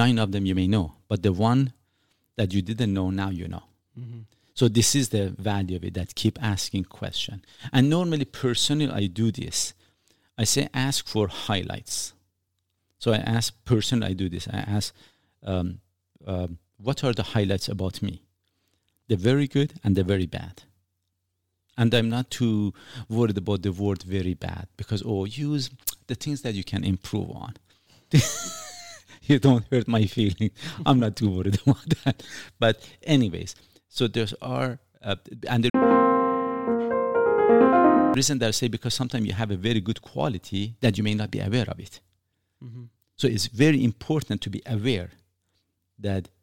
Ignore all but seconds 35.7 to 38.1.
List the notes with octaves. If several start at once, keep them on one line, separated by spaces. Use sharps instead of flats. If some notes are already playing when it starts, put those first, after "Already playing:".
C4
A#3
C4
A#3
C5
A#4
G#4
G#4
A#3
C4
F4
D#4
C4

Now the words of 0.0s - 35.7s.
nine of them you may know, but the one that you didn't know now you know. Mm-hmm. So this is the value of it that keep asking question. And normally personally I do this. I say ask for highlights. So I ask personally I do this. I ask um, um, what are the highlights about me? The very good and the very bad. And I'm not too worried about the word very bad because oh use the things that you can improve on. you don't hurt my feeling. I'm not too worried about that. But anyways, so there are, uh, and the